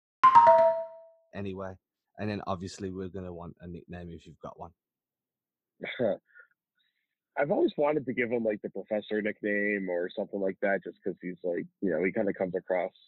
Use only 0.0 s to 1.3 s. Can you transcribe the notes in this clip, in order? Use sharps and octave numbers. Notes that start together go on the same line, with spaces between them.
C6
A#5
E5
E5